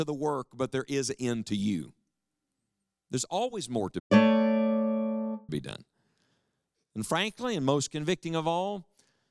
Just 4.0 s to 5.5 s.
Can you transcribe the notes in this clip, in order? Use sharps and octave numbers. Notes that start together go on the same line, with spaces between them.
A3 C#5 D5